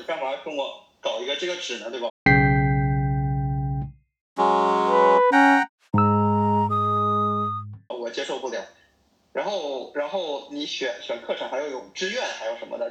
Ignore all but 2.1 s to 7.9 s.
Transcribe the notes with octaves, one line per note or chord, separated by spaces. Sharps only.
B1 C#3 G5 G6 B6 C7
F#3 G#3 C#4
B4
C#4 F#5 G5 A#5
G#2 G#3 A#5 E6
G#3 D#6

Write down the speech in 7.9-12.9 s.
我接受不了。然后，然后你选选课程，还要有志愿，还有什么的？